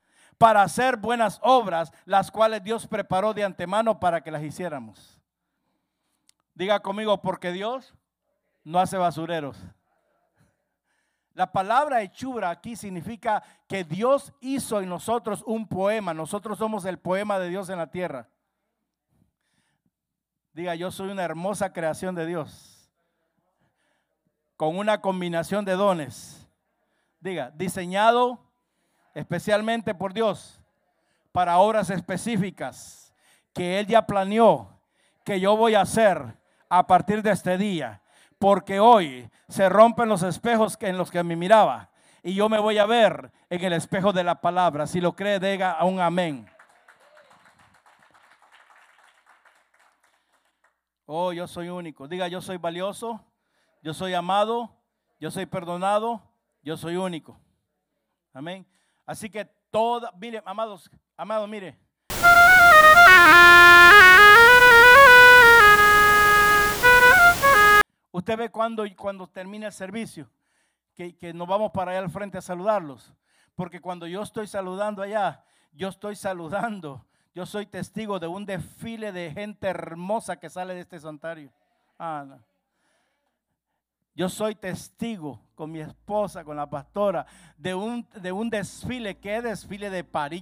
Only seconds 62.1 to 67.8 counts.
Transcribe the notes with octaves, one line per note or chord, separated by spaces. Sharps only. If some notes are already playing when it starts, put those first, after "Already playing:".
F5
F5
F#5
F5
D#5
D#5
F5
F#4
F4
D#4
F4
G#4
F#4
G#4
A#4
B4
B4
A#4
B4
C#5
B4
A#4
G#4
G#4
B4
B4
F#5
F5
C#5
G#4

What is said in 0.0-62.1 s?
para hacer buenas obras, las cuales Dios preparó de antemano para que las hiciéramos. Diga conmigo, porque Dios no hace basureros. La palabra hechura aquí significa que Dios hizo en nosotros un poema. Nosotros somos el poema de Dios en la tierra. Diga, yo soy una hermosa creación de Dios con una combinación de dones. Diga, diseñado especialmente por Dios para obras específicas que Él ya planeó que yo voy a hacer a partir de este día. Porque hoy se rompen los espejos en los que me miraba y yo me voy a ver en el espejo de la palabra. Si lo cree, diga un amén. Oh, yo soy único. Diga, yo soy valioso, yo soy amado, yo soy perdonado, yo soy único. Amén. Así que toda, mire, amados, amados, mire,